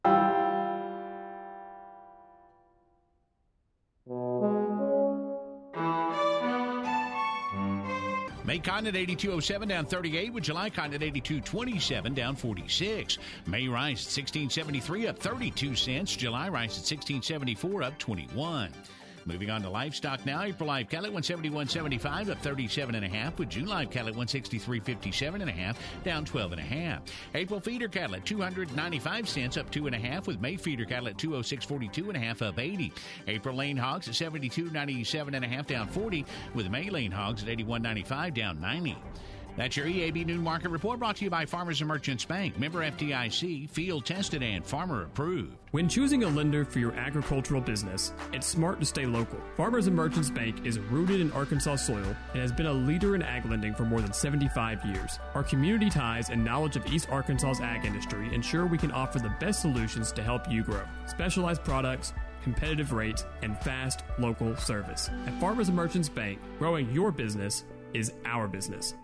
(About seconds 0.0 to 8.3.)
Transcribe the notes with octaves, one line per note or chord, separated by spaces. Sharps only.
E3 G3 F4 G4 E6
B2
G#3
C#4
E3
D5
B3
A5
C#6
G2
C5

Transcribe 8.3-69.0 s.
May cotton at 8207, down 38. With July cotton at 8227, down 46. May rice at 1673, up 32 cents. July rice at 1674, up 21. Moving on to livestock now. April live cattle at 171.75 up 37 and a half with June live cattle at 163.57 and a half down 12 and a half. April feeder cattle at 295 cents up two and a half with May feeder cattle at 206.42 and a half up 80. April lean hogs at 72.97 and a half down 40 with May lean hogs at 81.95 down 90. That's your EAB Noon Market Report brought to you by Farmers and Merchants Bank. Member FDIC, field tested and farmer approved. When choosing a lender for your agricultural business, it's smart to stay local. Farmers and Merchants Bank is rooted in Arkansas soil and has been a leader in ag lending for more than 75 years. Our community ties and knowledge of East Arkansas's ag industry ensure we can offer the best solutions to help you grow. Specialized products, competitive rates, and fast local service. At Farmers and Merchants Bank, growing your business is our business.